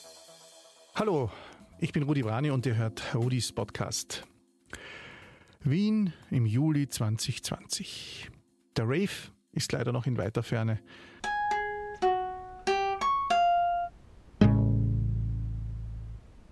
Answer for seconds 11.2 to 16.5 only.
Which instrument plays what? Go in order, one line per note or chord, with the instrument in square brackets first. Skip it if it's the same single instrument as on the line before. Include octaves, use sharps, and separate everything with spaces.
[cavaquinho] G#5
G#4
F#4
G4
C#6
F5
[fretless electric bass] A1 A2 C#3 G#3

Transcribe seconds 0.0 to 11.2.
Hallo, ich bin Rudi Brani und ihr hört Rudis Podcast. Wien im Juli 2020. Der Rave ist leider noch in weiter Ferne.